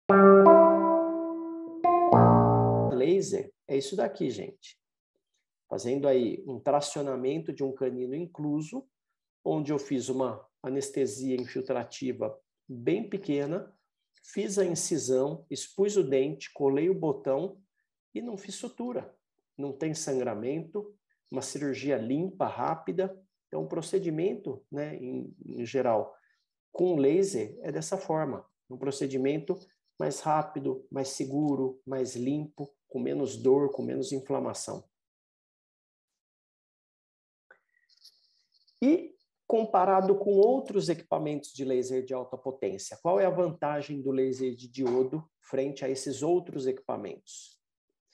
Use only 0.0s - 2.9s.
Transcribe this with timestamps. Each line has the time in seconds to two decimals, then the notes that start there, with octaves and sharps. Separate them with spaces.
0.09 G3
0.46 E4
1.84 F4
2.12 A#1